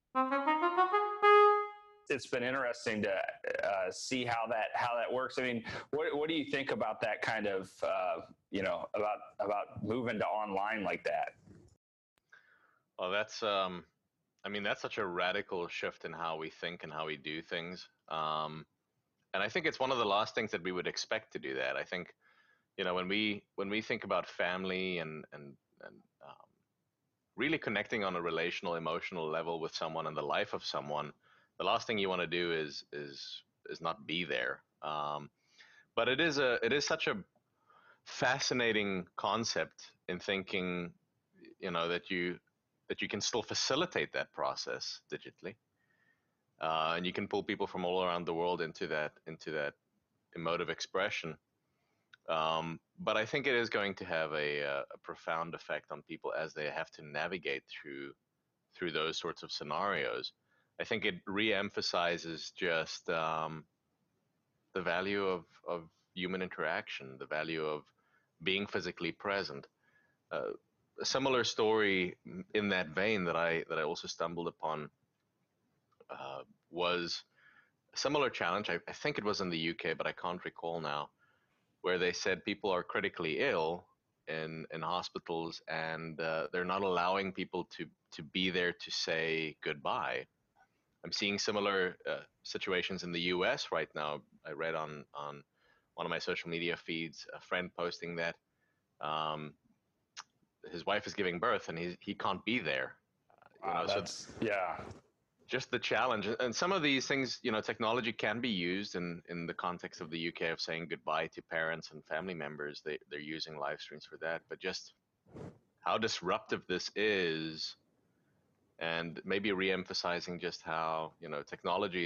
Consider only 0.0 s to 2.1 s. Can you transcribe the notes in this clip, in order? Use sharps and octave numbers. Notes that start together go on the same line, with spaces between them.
C4
C#4
D#4
F4
F#4
G#4
G#4